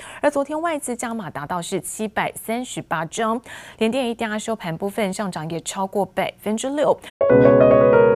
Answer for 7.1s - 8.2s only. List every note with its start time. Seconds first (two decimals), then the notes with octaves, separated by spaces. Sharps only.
7.21 C#5
7.30 C#2 B2 G#3 B4
7.45 C#5
7.61 D#5
7.71 C#5
7.81 B4
7.93 A#4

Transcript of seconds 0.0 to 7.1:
而昨天外资加码达到是七百三十八张，联电 ADR 收盘部分上涨也超过百分之六。